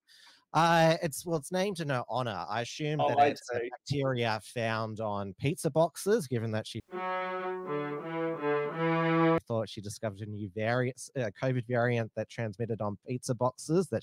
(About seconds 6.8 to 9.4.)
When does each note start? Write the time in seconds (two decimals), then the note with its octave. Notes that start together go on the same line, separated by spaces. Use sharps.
6.93 F#3
7.66 D3
8.02 E3
8.38 D3
8.75 E3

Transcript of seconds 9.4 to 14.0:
thought she discovered a new variant, uh, COVID variant that transmitted on pizza boxes that